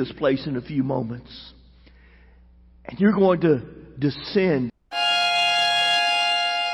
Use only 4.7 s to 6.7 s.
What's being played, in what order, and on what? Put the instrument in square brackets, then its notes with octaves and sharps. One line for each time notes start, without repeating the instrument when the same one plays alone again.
[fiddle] F5 G#5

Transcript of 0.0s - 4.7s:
this place in a few moments. And you're going to descend